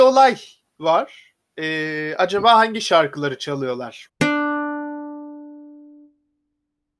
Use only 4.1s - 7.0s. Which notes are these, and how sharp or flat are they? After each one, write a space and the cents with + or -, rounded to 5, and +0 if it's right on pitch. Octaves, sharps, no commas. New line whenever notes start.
D4 +5